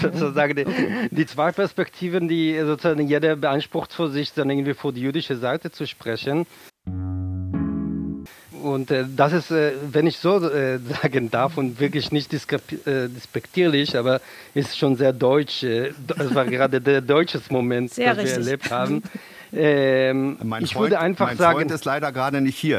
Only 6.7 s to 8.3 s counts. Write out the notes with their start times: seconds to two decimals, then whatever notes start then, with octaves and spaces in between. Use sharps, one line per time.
6.87 F#2
7.54 D#2 E3 G#3 C#4